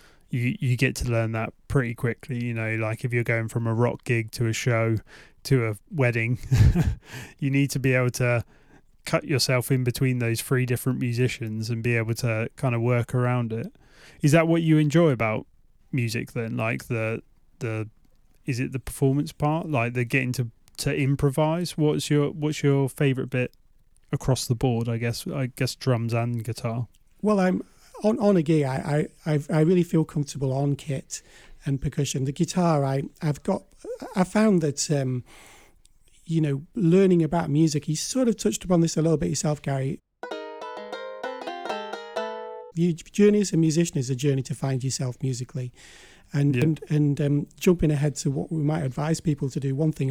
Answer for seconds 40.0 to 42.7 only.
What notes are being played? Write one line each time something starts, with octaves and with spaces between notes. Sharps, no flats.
B4
D#4 G#4 A#4
A4 B4
G#3
A#4 C5
C4 A4 B4
G#4
F4 G4
A#4
G#3 G4 A4
G#4 A#4
A3 A4 B4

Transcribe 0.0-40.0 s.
you you get to learn that pretty quickly. You know, like if you're going from a rock gig to a show to a wedding, you need to be able to cut yourself in between those three different musicians and be able to kind of work around it. Is that what you enjoy about music then? Like the the is it the performance part? Like they're getting to to improvise. What's your what's your favorite bit across the board? I guess I guess drums and guitar. Well, I'm on on a gig. I I I really feel comfortable on kit and percussion. The guitar, I I've got I found that. Um, you know, learning about music. You sort of touched upon this a little bit yourself, Gary.